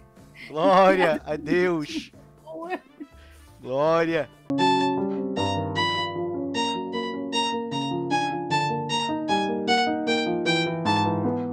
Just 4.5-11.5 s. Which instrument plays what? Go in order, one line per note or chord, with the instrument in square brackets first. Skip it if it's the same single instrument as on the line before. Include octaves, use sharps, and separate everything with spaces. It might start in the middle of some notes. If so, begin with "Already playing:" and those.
Already playing: [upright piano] C#3 C#4
[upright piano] F#3 [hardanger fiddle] A5
[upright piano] C#4
G3
C4
[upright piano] G2 [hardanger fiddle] A#5
[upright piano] D#3
[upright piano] F3 [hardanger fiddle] B5
[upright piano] F4
F3
C#4
[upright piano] A#3 [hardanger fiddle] A#5
[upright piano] F#3
[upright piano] A#3 [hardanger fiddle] B5
[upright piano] C#4
[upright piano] A#3 [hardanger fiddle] A#5
[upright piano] A#3
[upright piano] C#3 [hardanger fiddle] A#5
[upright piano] F3
[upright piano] D4 [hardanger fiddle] G#5
[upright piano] F3
[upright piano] D3 [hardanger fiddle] A5
[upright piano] A#3
[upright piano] A#3 [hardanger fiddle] A#5
[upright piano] D#4
[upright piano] G3 [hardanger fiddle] G#5
[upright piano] A#3
[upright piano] A#3 [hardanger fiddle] F#5
[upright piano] D#4
[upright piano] A#3 [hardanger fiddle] G5
[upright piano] F3
[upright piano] E3 [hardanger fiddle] G5
[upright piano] E3
[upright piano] G#2 [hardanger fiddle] A5
[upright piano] E3
B3